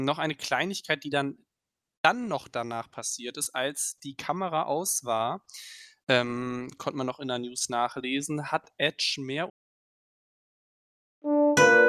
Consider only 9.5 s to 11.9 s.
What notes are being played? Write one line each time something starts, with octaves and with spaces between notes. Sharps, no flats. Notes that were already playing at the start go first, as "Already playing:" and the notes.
D4
A#3 D4 F4 B4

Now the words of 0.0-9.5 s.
noch eine Kleinigkeit, die dann dann noch danach passiert ist, als die Kamera aus war, ähm, konnte man noch in der News nachlesen, hat Edge mehr